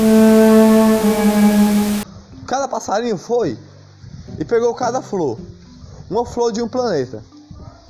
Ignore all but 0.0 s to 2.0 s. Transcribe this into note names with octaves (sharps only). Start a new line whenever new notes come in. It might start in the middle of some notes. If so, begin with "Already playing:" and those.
Already playing: A3
G#3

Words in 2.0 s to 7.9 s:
Cada passarinho foi e pegou cada flor, uma flor de um planeta,